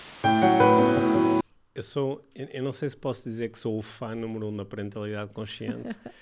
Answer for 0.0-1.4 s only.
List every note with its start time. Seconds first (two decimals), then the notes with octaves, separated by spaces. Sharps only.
0.24 A2 G5
0.42 F#3 F#5
0.60 A2 B4
0.78 B3
0.97 A2
1.15 F#3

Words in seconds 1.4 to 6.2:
Eu sou, eu não sei se posso dizer que sou o fã número um da parentalidade consciente,